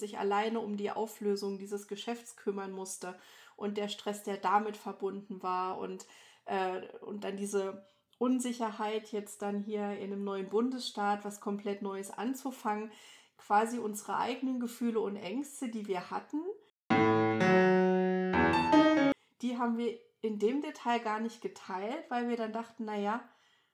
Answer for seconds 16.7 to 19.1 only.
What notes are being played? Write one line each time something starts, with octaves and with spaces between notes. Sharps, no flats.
A2
F#3
E2
A5
D#4
C#4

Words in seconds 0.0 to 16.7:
sich alleine um die Auflösung dieses Geschäfts kümmern musste und der Stress, der damit verbunden war und äh, und dann diese Unsicherheit, jetzt dann hier in einem neuen Bundesstaat was komplett Neues anzufangen, quasi unsere eigenen Gefühle und Ängste, die wir hatten,